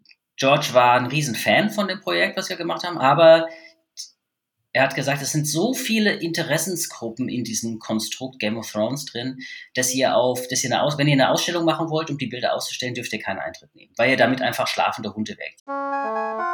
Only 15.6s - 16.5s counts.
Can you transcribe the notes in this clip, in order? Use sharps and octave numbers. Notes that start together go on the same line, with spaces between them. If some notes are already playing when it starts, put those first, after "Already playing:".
C#4
G#5
A3
G#5
F4 F#5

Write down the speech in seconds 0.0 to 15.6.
George war ein Riesenfan von dem Projekt, was wir gemacht haben, aber er hat gesagt, es sind so viele Interessensgruppen in diesem Konstrukt Game of Thrones drin, dass ihr auf, dass ihr eine Aus wenn ihr eine Ausstellung machen wollt, um die Bilder auszustellen, dürft ihr keinen Eintritt nehmen, weil ihr damit einfach schlafende Hunde weckt.